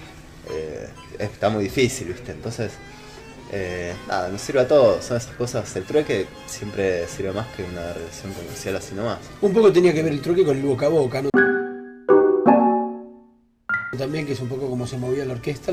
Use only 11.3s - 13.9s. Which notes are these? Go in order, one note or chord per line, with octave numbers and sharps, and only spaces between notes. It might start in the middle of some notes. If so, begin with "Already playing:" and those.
B3 G4 F#6 G#6
D#4 F#4 G4 B4
A#3 C4 F#4 D5 G#5 A5
F6 B6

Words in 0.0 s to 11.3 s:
eh, está muy difícil, ¿viste? Entonces, eh, nada, nos sirve a todos, son esas cosas. El trueque siempre sirve más que una relación comercial así nomás. Un poco tenía que ver el truque con el boca a boca, ¿no?